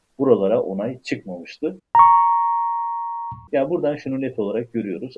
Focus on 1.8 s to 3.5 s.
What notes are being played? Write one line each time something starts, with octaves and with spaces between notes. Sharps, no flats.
A#5 C#6